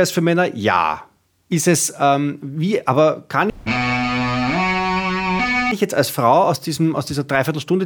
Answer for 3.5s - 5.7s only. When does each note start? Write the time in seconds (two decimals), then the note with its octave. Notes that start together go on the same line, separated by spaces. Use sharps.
3.67 A2
3.71 B2
4.55 F#3
5.39 B3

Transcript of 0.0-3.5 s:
als für Männer? Ja. Ist es, ähm, wie, aber kann